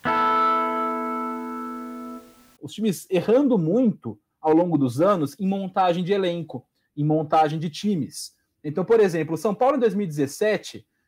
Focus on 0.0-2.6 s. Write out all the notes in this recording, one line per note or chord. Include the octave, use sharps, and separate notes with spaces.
B3 E4 A4